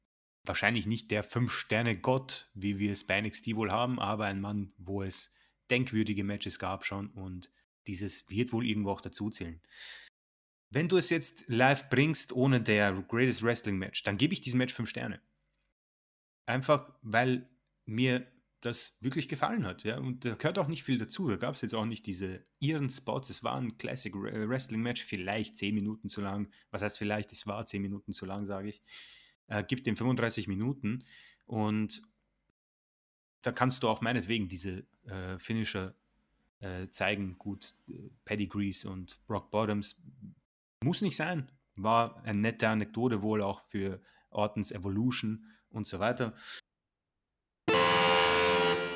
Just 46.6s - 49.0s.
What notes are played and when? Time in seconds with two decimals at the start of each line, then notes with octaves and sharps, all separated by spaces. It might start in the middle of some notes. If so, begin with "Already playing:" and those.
47.69 A4 C5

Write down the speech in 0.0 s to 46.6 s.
wahrscheinlich nicht der Fünf-Sterne-Gott, wie wir es bei NXT wohl haben, aber ein Mann, wo es denkwürdige Matches gab schon und dieses wird wohl irgendwo auch dazuzählen. Wenn du es jetzt live bringst ohne der Greatest Wrestling Match, dann gebe ich diesem Match 5 Sterne. Einfach, weil mir das wirklich gefallen hat. Ja? Und da gehört auch nicht viel dazu. Da gab es jetzt auch nicht diese ihren Spots. Es war ein Classic Wrestling Match, vielleicht 10 Minuten zu lang. Was heißt vielleicht? Es war 10 Minuten zu lang, sage ich. Äh, gibt dem 35 Minuten. Und da kannst du auch meinetwegen diese äh, Finisher äh, zeigen. Gut, äh, Pedigrees und Brock Bottoms. Muss nicht sein. War eine nette Anekdote wohl auch für Ortons Evolution und so weiter.